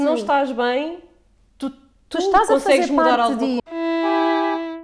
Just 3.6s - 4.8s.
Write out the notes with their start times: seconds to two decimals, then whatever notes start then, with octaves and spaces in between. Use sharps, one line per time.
3.71 E4
4.04 G4 G#5 B5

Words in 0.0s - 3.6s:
Se não estás bem, tu, estás a fazer mudar alguma disso.